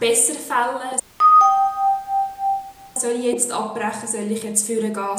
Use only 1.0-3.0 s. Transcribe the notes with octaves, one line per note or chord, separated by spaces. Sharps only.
D#6
G5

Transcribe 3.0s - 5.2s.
Soll ich jetzt abbrechen? Soll ich jetzt führen gehen?